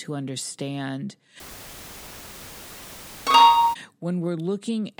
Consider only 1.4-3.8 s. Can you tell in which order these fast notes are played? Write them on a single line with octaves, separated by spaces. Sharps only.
C#6 D#6 A#5